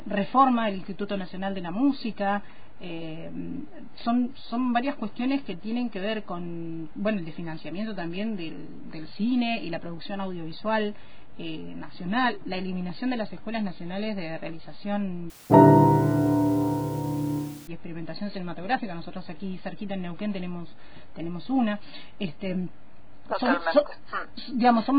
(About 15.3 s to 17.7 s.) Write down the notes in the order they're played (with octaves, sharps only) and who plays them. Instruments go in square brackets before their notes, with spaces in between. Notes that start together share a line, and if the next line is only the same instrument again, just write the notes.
[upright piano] D#1 D3 G3 E4 B4 A#5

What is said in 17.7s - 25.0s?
y experimentación cinematográfica. Nosotros aquí cerquita en Neuquén tenemos, tenemos una. Este, son, digamos, son